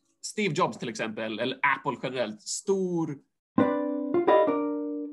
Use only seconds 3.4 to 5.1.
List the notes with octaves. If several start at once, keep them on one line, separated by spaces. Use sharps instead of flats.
C4 D4 B4 D5
F4
E4 G4 A4 D5 D#5 F5
D4 A#4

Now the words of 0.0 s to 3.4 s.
Steve Jobs till exempel, eller Apple generellt, stor